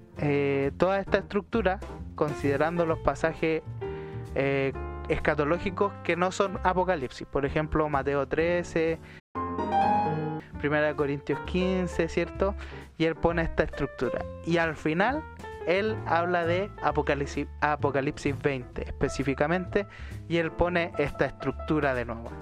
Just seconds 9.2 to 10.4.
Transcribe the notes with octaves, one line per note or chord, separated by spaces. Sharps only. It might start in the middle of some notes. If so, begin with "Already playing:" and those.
F2 C6
G#3 A#5
G5
G1 G#5
D#3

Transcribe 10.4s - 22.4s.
1 Corintios 15, ¿cierto? Y él pone esta estructura. Y al final, él habla de Apocalipsis, Apocalipsis 20 específicamente, y él pone esta estructura de nuevo.